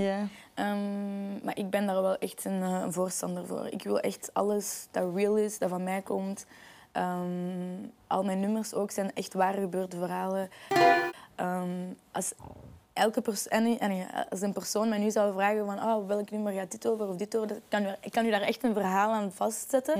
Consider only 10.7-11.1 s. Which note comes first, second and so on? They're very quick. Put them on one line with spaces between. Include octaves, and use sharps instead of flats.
G4 F4 B4